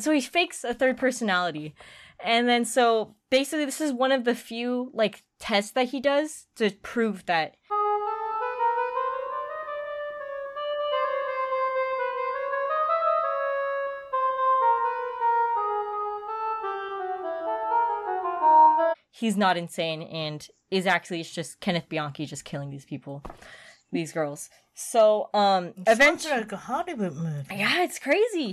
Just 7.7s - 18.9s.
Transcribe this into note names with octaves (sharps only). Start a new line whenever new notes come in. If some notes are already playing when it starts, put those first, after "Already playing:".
G#4
A4
B4
A#4
B4
C5
C#5
D5
D#5
D5
D5
C#5
D5
D5
C5
C#5
C5
C5
C5
B4
C5
C#5
C#5
D#5
E5
D#5
C#5
C5
C5
A#4
B4
A#4
G#4
G#4
A4
G4
F#4
E4
A4
A#4
G#4
F#4
F4
D#4
E4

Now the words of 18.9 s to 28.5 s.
he's not insane and is actually it's just Kenneth Bianchi just killing these people, these girls. So um Sounds eventually. like a Hollywood movie. Yeah, it's crazy.